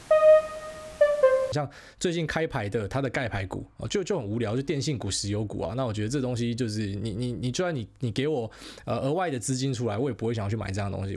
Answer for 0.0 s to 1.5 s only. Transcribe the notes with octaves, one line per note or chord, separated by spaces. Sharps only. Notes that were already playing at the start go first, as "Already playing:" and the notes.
D#5
D5
C5